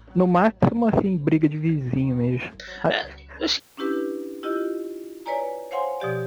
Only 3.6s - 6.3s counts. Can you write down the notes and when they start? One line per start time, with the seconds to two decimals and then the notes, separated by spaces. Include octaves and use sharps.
3.77 C#4 D4 E4 G4 B4
4.43 E4 F4 G4 D#5
5.26 B4 C#5 D5 G#5 A#5
5.71 C5 C#5 F5 F#5 G#5 C6
6.00 B2 F3 G4 D5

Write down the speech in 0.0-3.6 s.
No máximo, assim, briga de vizinho mesmo. Acho